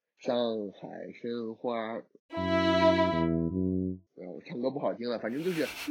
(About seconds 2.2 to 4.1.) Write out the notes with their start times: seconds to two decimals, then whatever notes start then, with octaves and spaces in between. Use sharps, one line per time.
2.37 F#2 E4
3.12 E2
3.50 F#2